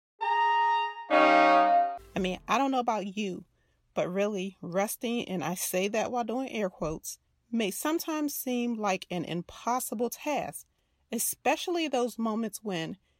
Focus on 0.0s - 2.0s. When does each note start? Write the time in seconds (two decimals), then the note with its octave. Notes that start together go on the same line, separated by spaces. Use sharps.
0.22 G#4 A#5
1.11 G3 C#4 D#4 F5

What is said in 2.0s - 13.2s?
I mean, I don't know about you, but really, resting, and I say that while doing air quotes, may sometimes seem like an impossible task, especially those moments when